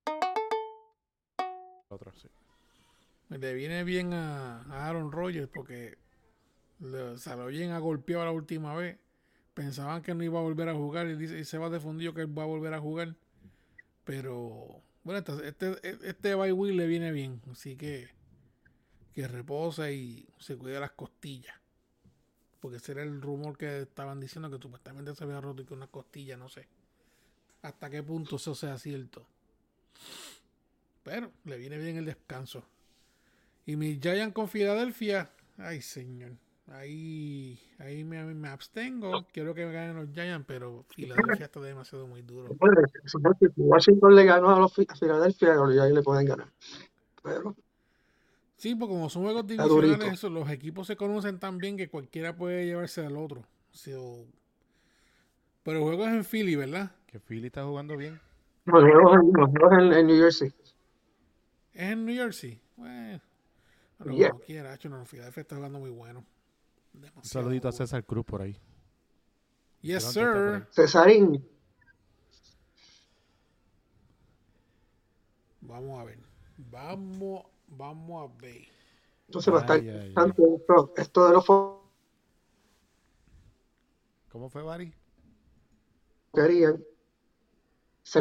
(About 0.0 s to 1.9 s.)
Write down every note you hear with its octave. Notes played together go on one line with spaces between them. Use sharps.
D#4
F#4
A4
A4
F#4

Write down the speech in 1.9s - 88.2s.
otro. Sí. Le viene bien a, a Aaron Rodgers porque le salió bien a golpear la última vez. Pensaban que no iba a volver a jugar y, dice, y se va difundido que él va a volver a jugar. Pero bueno, este, este, este bye week le viene bien. Así que que reposa y se cuide las costillas. Porque ese era el rumor que estaban diciendo que supuestamente se había roto y que una costilla, no sé. Hasta qué punto eso sea cierto. Pero le viene bien el descanso. Y mi Giant con Filadelfia, ay señor, ahí, ahí me, me abstengo. Quiero que me ganen los Giants, pero Filadelfia está demasiado muy duro. Si Washington le ganó a los Filadelfia, y ahí le pueden ganar. Pero Sí, porque como son juegos divisionales, eso, los equipos se conocen tan bien que cualquiera puede llevarse al otro. So, pero el juego es en Philly, ¿verdad? Que Philly está jugando bien. los juegos en, New Jersey. Es en New Jersey. Bueno, pero Yeah. como quiera, hecho, no, Filadelfia está jugando muy bueno. Un saludito a. César Cruz por ahí. Yes, ¿De dónde está por sir. ahí? Cesarín, Vamos a ver. Vamos, vamos a ver. entonces va a estar interesante esto, esto de los ¿Cómo fue, Bari? querían. Se